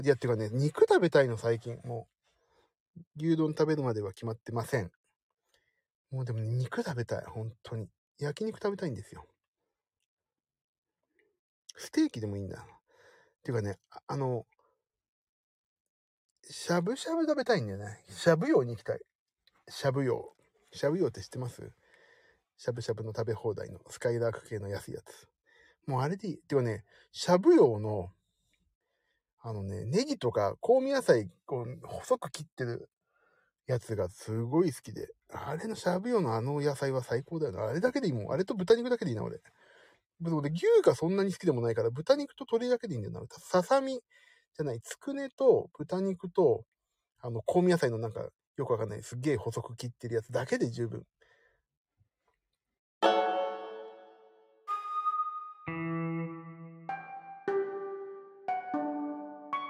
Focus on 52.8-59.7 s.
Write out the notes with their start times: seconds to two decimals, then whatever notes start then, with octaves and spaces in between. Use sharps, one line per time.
53.03 A4 C#5 F#5
54.68 D#6
55.68 E3
56.89 G5
57.48 G4
58.48 F#5
58.74 D4
59.53 C#6